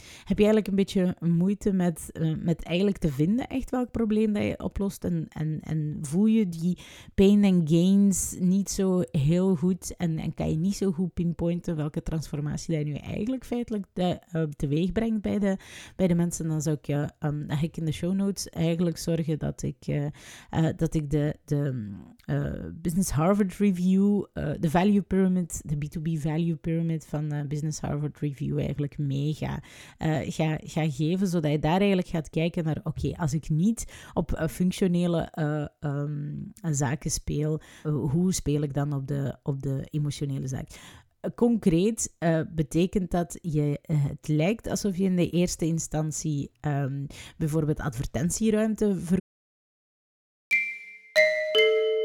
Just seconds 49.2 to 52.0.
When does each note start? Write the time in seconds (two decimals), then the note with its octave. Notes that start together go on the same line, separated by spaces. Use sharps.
50.51 C7 D7
51.16 D#5 B6 C7
51.55 A4 C7